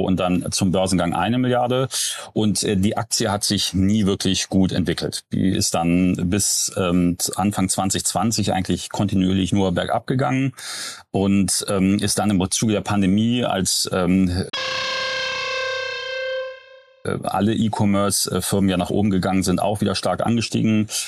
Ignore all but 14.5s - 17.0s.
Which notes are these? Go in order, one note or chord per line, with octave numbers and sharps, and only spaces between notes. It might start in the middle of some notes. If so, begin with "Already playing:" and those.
C5 C#5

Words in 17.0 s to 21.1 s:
alle E-Commerce-Firmen ja nach oben gegangen sind, auch wieder stark angestiegen,